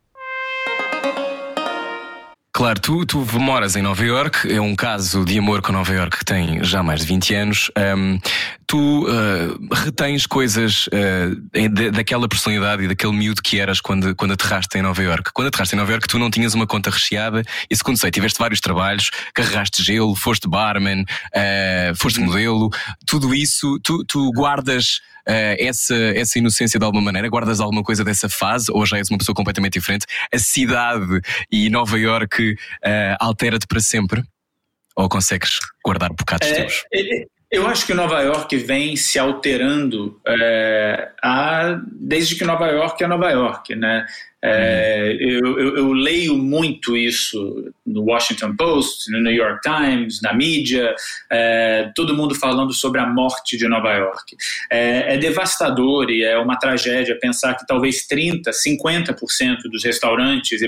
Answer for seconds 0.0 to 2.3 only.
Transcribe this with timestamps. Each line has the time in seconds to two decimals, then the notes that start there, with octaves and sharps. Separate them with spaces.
0.18 C5
0.67 A#4
0.79 G#4
0.92 D#4
1.04 C#4
1.17 C#4
1.57 D#4
1.65 F4 A#4